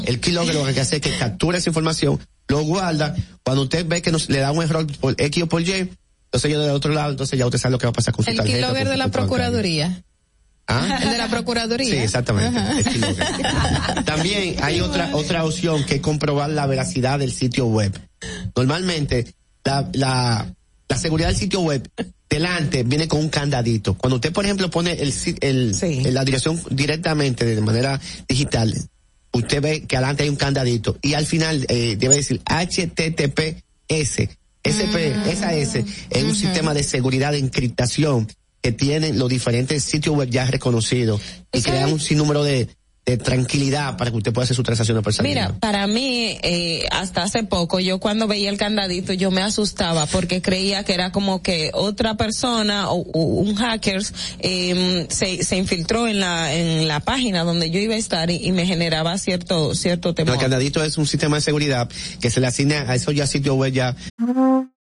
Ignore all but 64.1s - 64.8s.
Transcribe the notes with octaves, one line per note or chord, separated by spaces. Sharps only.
A#3
B3
C4